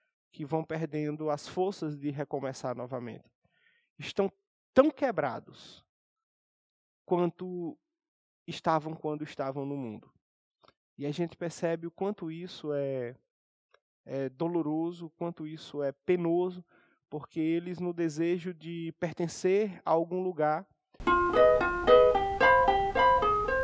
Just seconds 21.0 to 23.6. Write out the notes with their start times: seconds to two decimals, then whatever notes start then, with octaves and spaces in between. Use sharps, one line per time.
21.07 F4
21.33 G#4 B4 D#5
21.61 F4
21.87 G#4 B4 D#5
22.15 G4
22.40 C5 F5 B5
22.68 G4
22.95 C5 F5 B5
23.22 G#4
23.48 C5